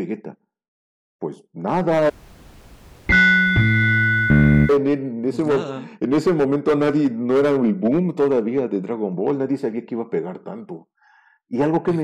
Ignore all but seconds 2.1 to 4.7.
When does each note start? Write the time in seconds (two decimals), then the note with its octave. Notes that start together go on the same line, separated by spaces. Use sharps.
3.09 F#3 F#6 B6 C7
3.56 A2
4.30 D2